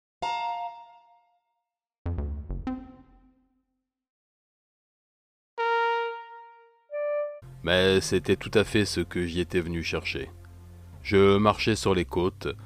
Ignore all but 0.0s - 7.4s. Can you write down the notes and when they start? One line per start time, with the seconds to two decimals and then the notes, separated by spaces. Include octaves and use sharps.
0.22 F5 A5 A#5
2.06 F2
2.18 D2
2.49 F#1
2.67 C4
5.58 A#4
6.92 D5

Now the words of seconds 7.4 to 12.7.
mais c'était tout à fait ce que j'y étais venu chercher. Je marchais sur les côtes,